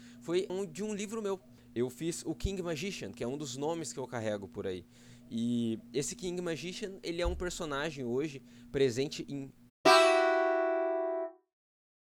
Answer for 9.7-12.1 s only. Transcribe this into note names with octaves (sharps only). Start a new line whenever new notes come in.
E4 F#4 G4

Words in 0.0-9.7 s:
foi um, de um livro meu eu fiz o King Magician, que é um dos nomes que eu carrego por aí. E esse King Magician, ele é um personagem hoje presente em